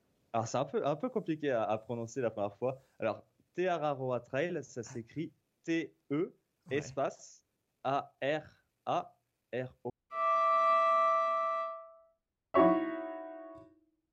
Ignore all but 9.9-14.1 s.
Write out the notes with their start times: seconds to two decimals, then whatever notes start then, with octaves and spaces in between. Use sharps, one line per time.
10.14 E5 D6
12.54 D#4 E4 F#4 C#5 E5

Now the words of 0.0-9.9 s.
Alors, c'est un peu, un peu compliqué à, à prononcer la première fois. Alors, Teararoa Trail, ça s'écrit T-E, Ouais. espace A-R-A-R-O-A.